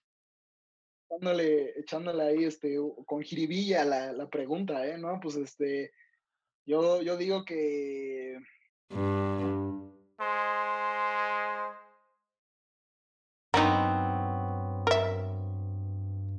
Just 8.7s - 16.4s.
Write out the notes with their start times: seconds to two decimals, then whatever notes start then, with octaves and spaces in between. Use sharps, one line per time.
8.93 G2
10.21 G#3 C5
13.54 G2 F#3 B3 C4 D#4 A#4
14.87 A#4 E5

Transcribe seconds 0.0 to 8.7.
echándole, echándole ahí este, con jiribilla la, la pregunta, ¿eh? ¿No? Pues este, yo, yo digo que